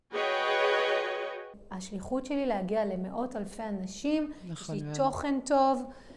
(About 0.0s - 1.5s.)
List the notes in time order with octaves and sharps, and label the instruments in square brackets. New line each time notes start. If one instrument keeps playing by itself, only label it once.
[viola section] F#4 G#4 B4 C#5 D#5 G5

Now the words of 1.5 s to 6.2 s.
השליחות שלי להגיע למאות אלפי אנשים, נכון יש לי. תוכן טוב.